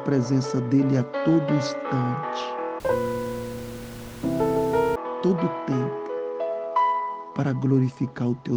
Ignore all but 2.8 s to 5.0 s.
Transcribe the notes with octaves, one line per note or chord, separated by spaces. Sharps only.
C5
A#2 B4
C3 E3
A4
A4
A#4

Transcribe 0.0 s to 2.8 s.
presença dele a todo instante,